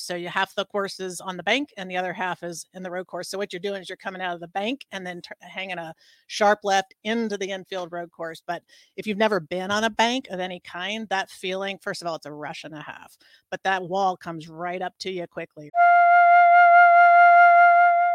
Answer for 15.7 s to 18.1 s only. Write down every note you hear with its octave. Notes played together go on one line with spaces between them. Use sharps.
F5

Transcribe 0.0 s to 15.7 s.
So you half the course is on the bank, and the other half is in the road course. So what you're doing is you're coming out of the bank and then t- hanging a sharp left into the infield road course. But if you've never been on a bank of any kind, that feeling, first of all, it's a rush and a half, but that wall comes right up to you quickly.